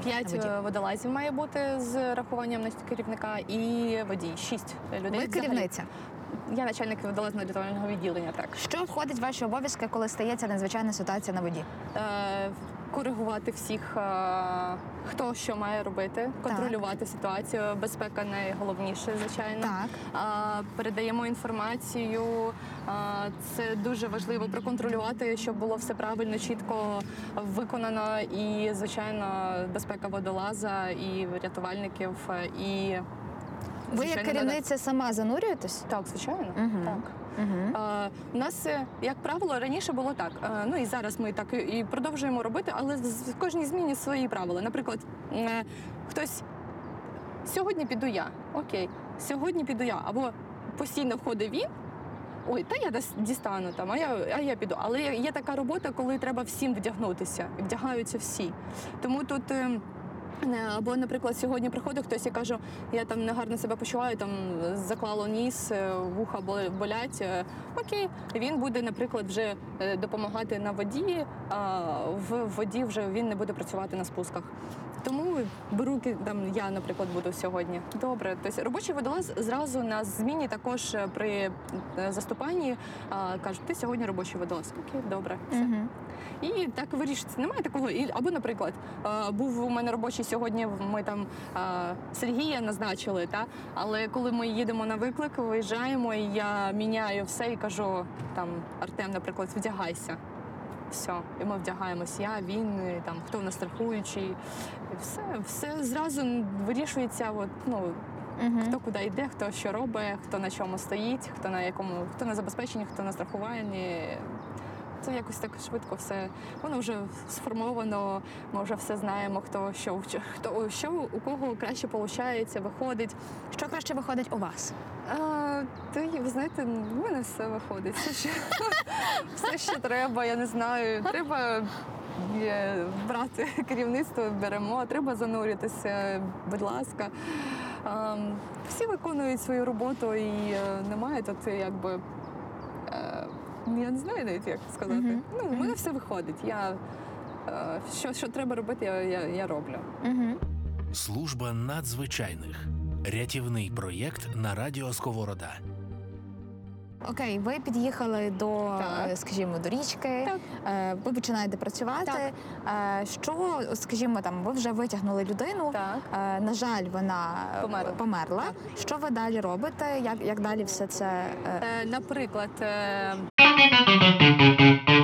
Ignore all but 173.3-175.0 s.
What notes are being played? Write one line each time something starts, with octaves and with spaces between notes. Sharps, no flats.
C#4
D4
C#4
B3
G3
F#3
D3
C#3
C#3
D3